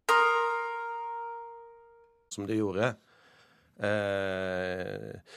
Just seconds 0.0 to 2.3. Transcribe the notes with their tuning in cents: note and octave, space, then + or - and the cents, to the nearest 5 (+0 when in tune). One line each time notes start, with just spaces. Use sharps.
A#4 +0 C6 +15 D#6 +0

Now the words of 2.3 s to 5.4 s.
som det gjorde. Eh,